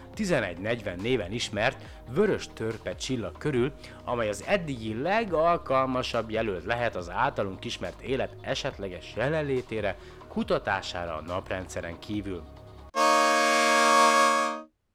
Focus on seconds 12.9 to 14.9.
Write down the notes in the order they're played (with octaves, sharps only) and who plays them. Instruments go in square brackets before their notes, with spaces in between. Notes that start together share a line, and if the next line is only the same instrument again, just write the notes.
[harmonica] A#3 D#4 C#5